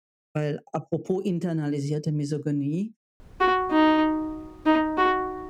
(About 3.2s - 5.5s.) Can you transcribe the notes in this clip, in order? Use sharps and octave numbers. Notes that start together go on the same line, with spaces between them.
F#4
D#4
D#4
F#4